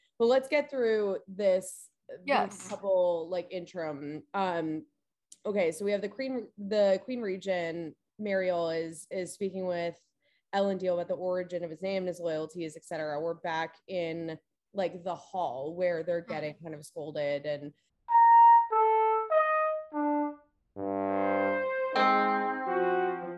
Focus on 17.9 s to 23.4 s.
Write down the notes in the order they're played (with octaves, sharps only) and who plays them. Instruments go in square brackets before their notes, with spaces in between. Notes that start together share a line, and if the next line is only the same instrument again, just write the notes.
[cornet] A#5
A4
D#5
D4
[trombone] G2
[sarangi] C5
[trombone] G#3 [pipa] C4 [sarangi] D#4
[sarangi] F3 [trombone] F#4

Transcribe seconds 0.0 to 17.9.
But let's get through this. Yes. couple like interim. Um, okay, so we have the Queen, the Queen Regent. Mariel is is speaking with Ellen Deal about the origin of his name, and his loyalties, etc. We're back in like the hall where they're getting kind of scolded and